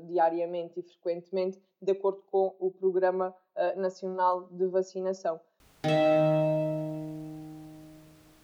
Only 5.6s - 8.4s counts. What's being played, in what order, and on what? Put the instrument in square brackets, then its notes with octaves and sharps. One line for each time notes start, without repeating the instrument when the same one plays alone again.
[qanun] D#3 E5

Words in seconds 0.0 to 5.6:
diariamente e frequentemente de acordo com o Programa uh, Nacional de Vacinação.